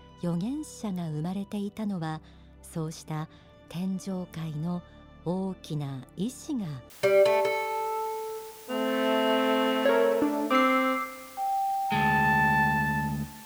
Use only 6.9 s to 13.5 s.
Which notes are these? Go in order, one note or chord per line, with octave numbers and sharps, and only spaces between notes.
G3
A3
A4
A3 C4
A#4 C#5
D4
C4 D6 E6 C7
G5
D2 G#3 A5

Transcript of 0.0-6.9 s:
預言者が生まれていたのはそうした天上界の大きな意志が